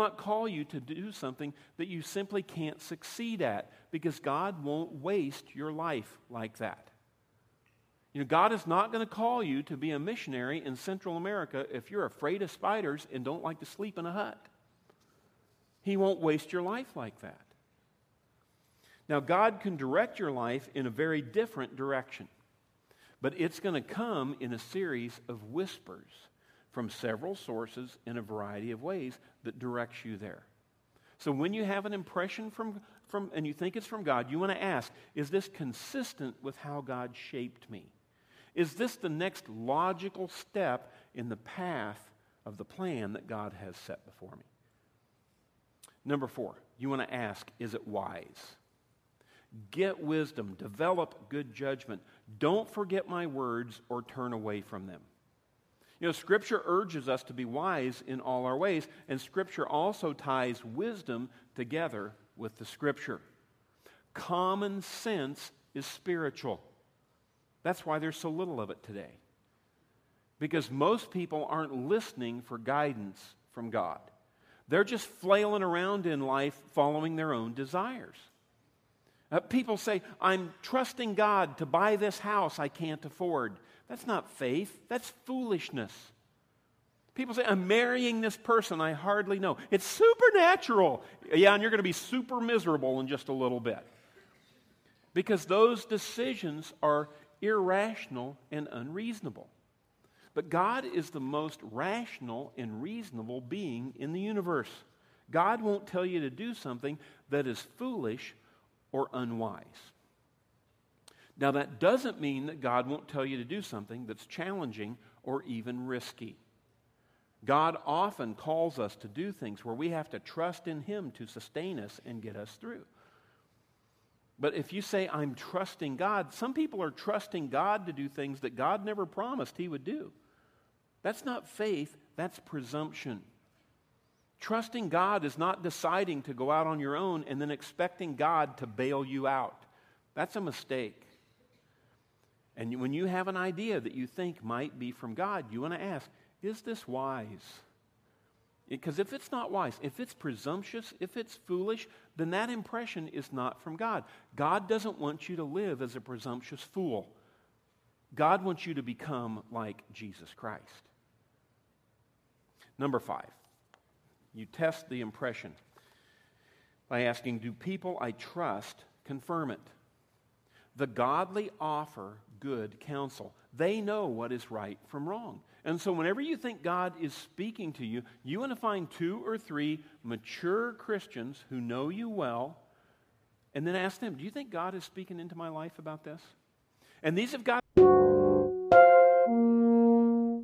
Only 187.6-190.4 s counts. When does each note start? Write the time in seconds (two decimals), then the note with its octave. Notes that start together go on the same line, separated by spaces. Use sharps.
187.77 D2 G2 F#4 C5
188.72 C5 F5
189.27 A#3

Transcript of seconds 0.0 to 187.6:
not call you to do something that you simply can't succeed at because God won't waste your life like that. You know, God is not going to call you to be a missionary in Central America if you're afraid of spiders and don't like to sleep in a hut. He won't waste your life like that. Now, God can direct your life in a very different direction, but it's going to come in a series of whispers from several sources in a variety of ways that directs you there. So when you have an impression from, from and you think it's from God, you want to ask, is this consistent with how God shaped me? Is this the next logical step in the path of the plan that God has set before me? Number four, you want to ask, is it wise? Get wisdom, develop good judgment. Don't forget my words or turn away from them. You know, Scripture urges us to be wise in all our ways, and Scripture also ties wisdom together with the Scripture. Common sense is spiritual. That's why there's so little of it today. Because most people aren't listening for guidance from God. They're just flailing around in life following their own desires. Uh, people say, I'm trusting God to buy this house I can't afford. That's not faith, that's foolishness. People say, I'm marrying this person I hardly know. It's supernatural. Yeah, and you're going to be super miserable in just a little bit. Because those decisions are irrational and unreasonable. But God is the most rational and reasonable being in the universe. God won't tell you to do something that is foolish or unwise. Now, that doesn't mean that God won't tell you to do something that's challenging or even risky. God often calls us to do things where we have to trust in Him to sustain us and get us through. But if you say, I'm trusting God, some people are trusting God to do things that God never promised He would do. That's not faith, that's presumption. Trusting God is not deciding to go out on your own and then expecting God to bail you out. That's a mistake. And when you have an idea that you think might be from God, you want to ask, is this wise? Because if it's not wise, if it's presumptuous, if it's foolish, then that impression is not from God. God doesn't want you to live as a presumptuous fool. God wants you to become like Jesus Christ. Number five, you test the impression by asking Do people I trust confirm it? The godly offer good counsel. They know what is right from wrong. And so, whenever you think God is speaking to you, you want to find two or three mature Christians who know you well, and then ask them, Do you think God is speaking into my life about this? And these have got